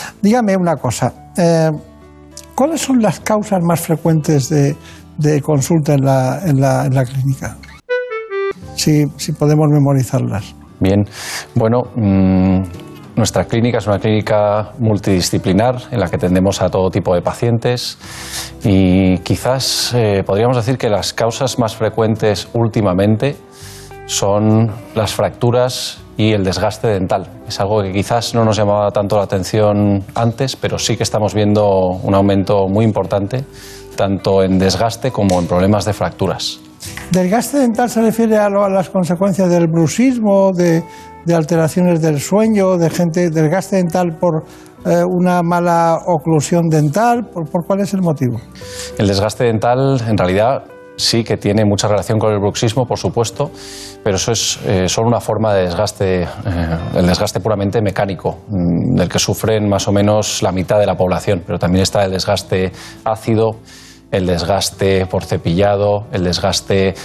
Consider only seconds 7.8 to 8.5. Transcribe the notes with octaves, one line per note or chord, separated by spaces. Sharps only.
B4
A4
G4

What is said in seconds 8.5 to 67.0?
Si, si podemos memorizarlas. Bien, bueno, mm, nuestra clínica es una clínica multidisciplinar en la que atendemos a todo tipo de pacientes y quizás eh, podríamos decir que las causas más frecuentes últimamente son las fracturas y el desgaste dental. Es algo que quizás no nos llamaba tanto la atención antes, pero sí que estamos viendo un aumento muy importante tanto en desgaste como en problemas de fracturas. ¿Desgaste dental se refiere a, lo- a las consecuencias del bruxismo, de, de alteraciones del sueño, de gente, desgaste dental por, eh, una mala oclusión dental? ¿Por, cuál es el motivo? El desgaste dental, en realidad, sí que tiene mucha relación con el bruxismo, por supuesto, pero eso es eh, solo una forma de desgaste, el desgaste puramente mecánico, mm, del que sufren más o menos la mitad de la población, pero también está el desgaste ácido el desgaste por cepillado, el desgaste.